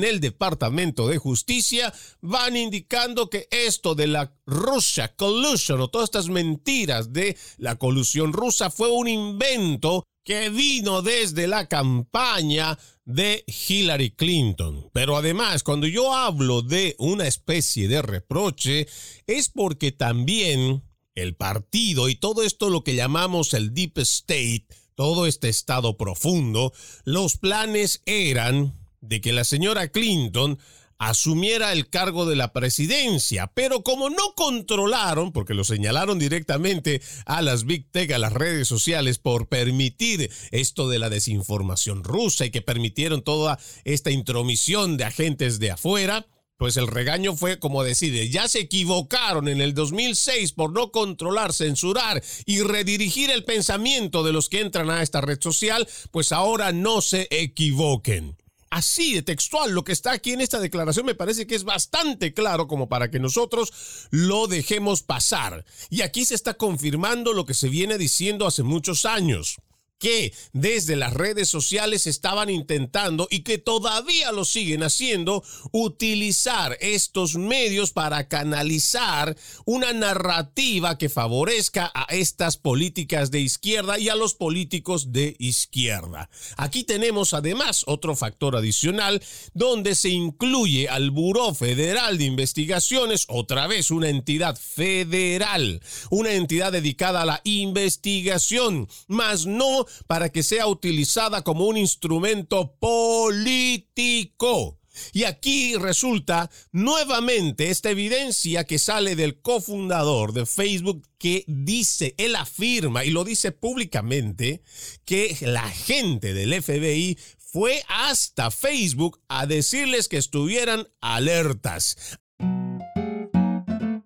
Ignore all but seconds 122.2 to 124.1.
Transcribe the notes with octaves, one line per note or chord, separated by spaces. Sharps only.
B2 F#3
F5
G3 A3 G#4 F5 F#5
F#3 A#3 D#4 B4 G#5
A3 B3 E4 E5
A3 A#3 A4 B4